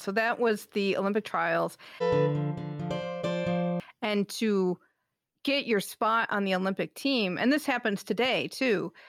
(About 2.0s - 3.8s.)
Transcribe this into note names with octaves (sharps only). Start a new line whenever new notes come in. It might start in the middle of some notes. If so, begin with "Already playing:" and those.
Already playing: F3 A4 B4
D3
F3
D3
F3
C5 D5
F3
F3 C5 D5
F3